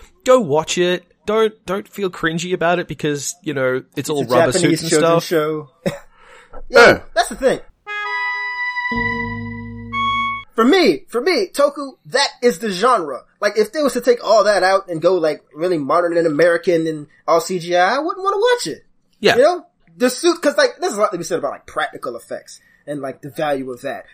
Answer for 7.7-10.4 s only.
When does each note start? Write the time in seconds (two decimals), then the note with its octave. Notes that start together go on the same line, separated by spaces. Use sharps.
7.88 G#4
8.05 B5
8.92 G#1 A#3
9.93 C#6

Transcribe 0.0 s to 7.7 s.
Go watch it. Don't, don't feel cringy about it because, you know, it's all It's a rubber Japanese suits and children's stuff. show. yeah, that's the thing.